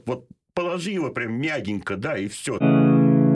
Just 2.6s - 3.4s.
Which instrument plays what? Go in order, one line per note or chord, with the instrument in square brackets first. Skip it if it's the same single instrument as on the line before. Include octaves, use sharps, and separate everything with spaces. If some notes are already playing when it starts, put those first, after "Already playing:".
Already playing: [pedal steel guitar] C#3 E3 A3 C#4 D#5 F#5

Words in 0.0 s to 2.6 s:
вот положи его прям мягенько, да, и все,